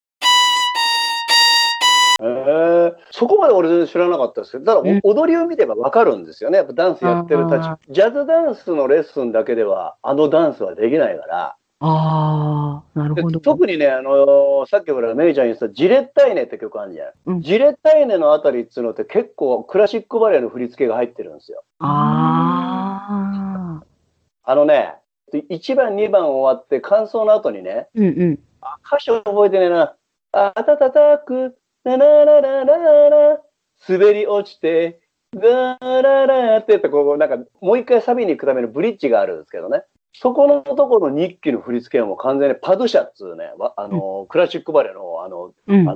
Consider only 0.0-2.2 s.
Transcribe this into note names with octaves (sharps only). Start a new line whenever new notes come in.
B5
A#5
A#5
B5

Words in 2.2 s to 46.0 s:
えーそこまで俺全然知らなかったですけど、ただ、うんお踊りを見ればわかるんですよね。やっぱダンスやってる立あち。ジャズダンスのレッスンだけでは、あのダンスはできないから。ああ、なるでほど。特にね、あのーさっきほら、メイちゃん言ってた、ジレッタイネって曲あるじゃん。うんジレッタイネのあたりっつうのって結構クラシックバレエの振り付けが入ってるんですよ。ああ。あのね、1番、2番終わって感想の後にね、うんうん。あ歌詞覚えてねえな。あたたたく、なららららら、滑り落ちて、ガララってってこう、なんかもう一回サビに行くためのブリッジがあるんですけどね。そこのところの日記の振り付けはもう完全にパドゥシャっつうね、わあの、クラシックバレエの、あの、うんあ。